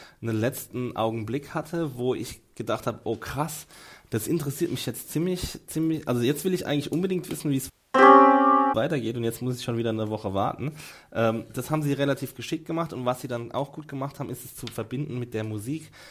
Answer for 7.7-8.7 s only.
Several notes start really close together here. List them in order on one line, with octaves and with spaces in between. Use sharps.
C4 G4 C#4